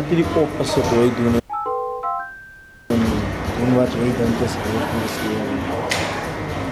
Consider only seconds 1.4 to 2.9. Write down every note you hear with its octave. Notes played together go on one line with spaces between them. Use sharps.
G#5 A5 E6
A4 B4 G5 C6
F5 G5 C6 E6
G6